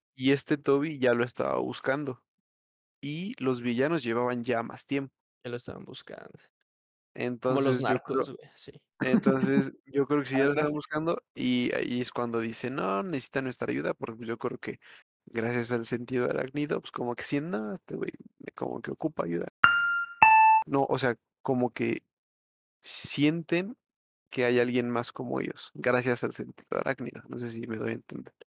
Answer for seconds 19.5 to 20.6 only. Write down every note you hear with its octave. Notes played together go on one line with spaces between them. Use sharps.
F6
A5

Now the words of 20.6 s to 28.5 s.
No, o sea, como que sienten que hay alguien más como ellos, gracias al sentido arácnido. No sé si me doy a entender.